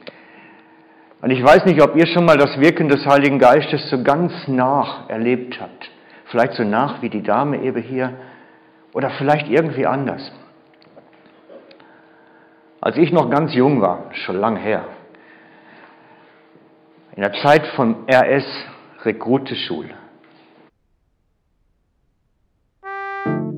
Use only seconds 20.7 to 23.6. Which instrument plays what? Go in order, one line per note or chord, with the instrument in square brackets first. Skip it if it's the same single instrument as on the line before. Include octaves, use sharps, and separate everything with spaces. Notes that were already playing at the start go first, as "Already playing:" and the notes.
[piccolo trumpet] G4
[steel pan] D3 F3 D#4 [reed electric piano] A3